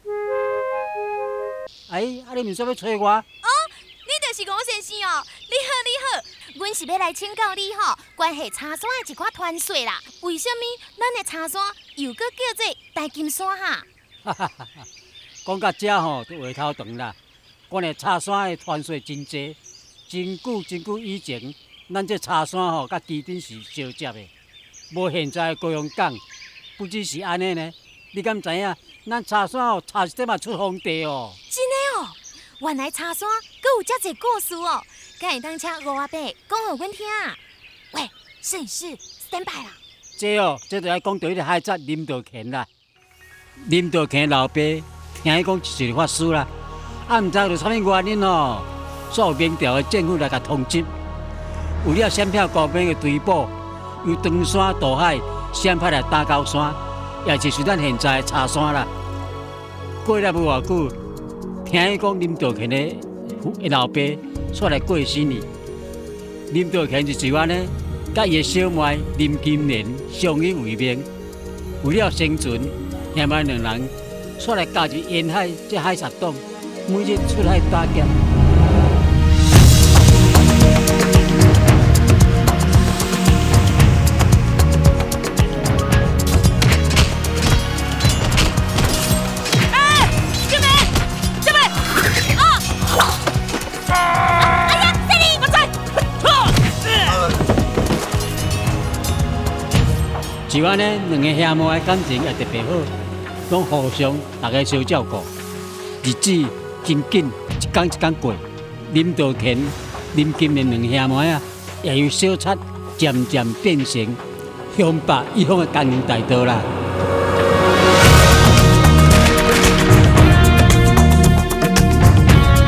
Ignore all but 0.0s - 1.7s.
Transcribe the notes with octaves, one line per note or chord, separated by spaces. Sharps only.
G#4
C5
D#5
G#5
G#4
C5
D#5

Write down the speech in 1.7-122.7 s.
哎，啊你唔说要找我？哦，你就是吴先生哦，你好你好，阮是要来请教你吼，关系茶山的一寡传说啦。为什么咱的茶山又搁叫做大金山哈？哈哈哈哈！讲到这吼，就话头长啦。阮的茶山的传说真多，真久真久以前，咱这茶山吼甲基顶是相接的，无现在的高雄港。不只是安尼呢，你敢知影？咱茶山哦，茶一点嘛出皇帝哦。真的哦，原来茶山搁有遮侪故事哦，敢会当请吴阿伯讲互阮听啊？喂，摄影师，stand by 啦！这哦，这就要讲到迄个海贼林道乾啦。林道乾老爸听伊讲是一个法师啦，啊，毋知着啥物原因哦，所有明朝的政府来甲通缉，为了闪避高兵的追捕，由长山渡海，先派来打高山，也就是咱现在茶山啦。过了无偌久，听伊讲林道乾的的老爸出来过身哩，林道乾就随安尼。甲伊的小妹林金莲相依为命，为了生存，兄妹两人出来加入沿海这海賊党，每日出海打劫。是安尼，两个兄妹的感情也特别好，拢互相大家相照顾，日子真紧，一天一天过。林道田、林金的两兄妹啊，也有小差渐渐变成乡霸一方的江洋大盗啦。